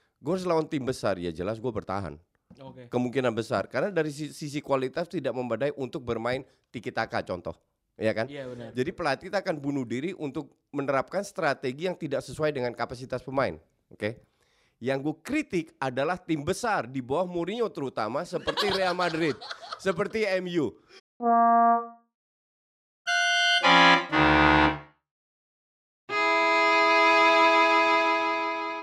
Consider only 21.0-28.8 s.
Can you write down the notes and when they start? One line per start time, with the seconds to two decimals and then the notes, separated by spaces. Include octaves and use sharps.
21.23 A#3
23.07 F5 F#6 G6
23.63 F3 C4 C#4 D5 G#5 B5
24.11 D2 D#3 D4
26.11 E4 G#4